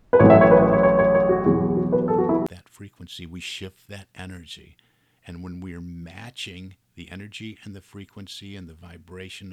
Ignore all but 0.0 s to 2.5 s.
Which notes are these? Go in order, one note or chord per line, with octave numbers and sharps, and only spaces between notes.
B4
A1 A2 F#3 C#5
E5
C#5
B4
C#5
C#5
C#5
C#5
C#5
F#4
E2 B2 F#3
F#4
B4
A4
F#4
E4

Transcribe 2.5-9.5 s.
that frequency, we shift that energy. And when we're matching the energy and the frequency and the vibration